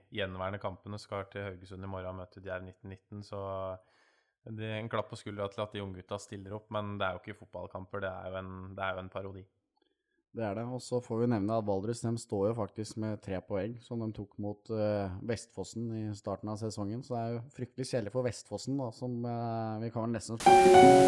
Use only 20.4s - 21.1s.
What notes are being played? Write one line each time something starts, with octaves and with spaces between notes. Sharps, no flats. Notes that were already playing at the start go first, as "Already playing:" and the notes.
F#3 G5
F#3
F#5
C#3